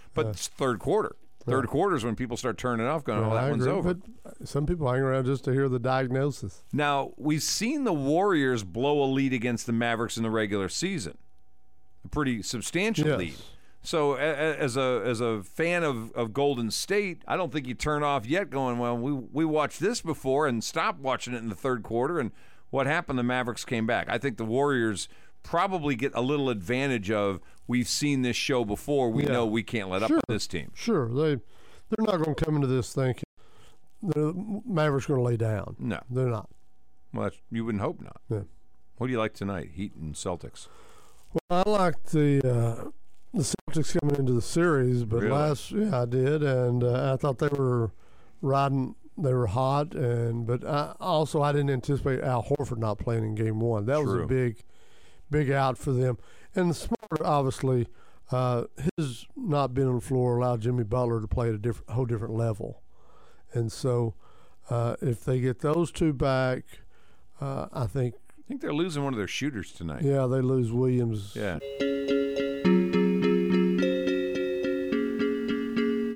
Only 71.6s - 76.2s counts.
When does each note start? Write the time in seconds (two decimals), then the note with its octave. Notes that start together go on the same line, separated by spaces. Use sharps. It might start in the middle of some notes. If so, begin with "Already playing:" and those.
Already playing: G#4 C#5
71.80 C#4 G#4 C#5
72.08 C#4 G#4 C#5
72.36 C#4 G#4 C#5
72.65 F#3 C4 F4 G#4
72.93 F#3 C4 F4 G#4
73.22 F#3 C4 F4 G#4
73.50 F#3 C4 F4 G#4
73.78 C#4 F#4 C5
74.07 C#4 F#4 C5
74.35 C#4 F#4 C5
74.63 C#4 F#4 C5
74.92 A#3 C#4 G#4
75.19 A#3 C#4 G#4
75.48 A#3 C#4 G#4
75.77 A#3 C#4 G#4